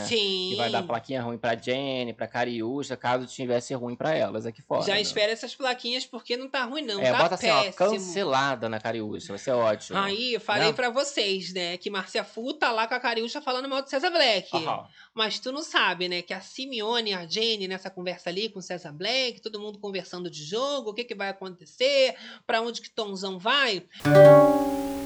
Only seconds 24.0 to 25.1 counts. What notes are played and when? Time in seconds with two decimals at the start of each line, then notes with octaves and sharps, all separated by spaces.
24.05 D3
24.15 G4
24.25 C#4